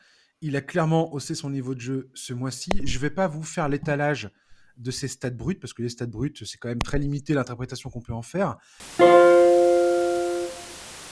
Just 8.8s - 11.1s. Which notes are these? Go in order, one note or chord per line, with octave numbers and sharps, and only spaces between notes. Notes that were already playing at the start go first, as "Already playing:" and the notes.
F4 C5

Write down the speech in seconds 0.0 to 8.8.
Il a clairement haussé son niveau de jeu ce mois-ci. Je vais pas vous faire l'étalage de ses stats bruts, parce que les stats bruts, c'est quand même très limité l'interprétation qu'on peut en faire.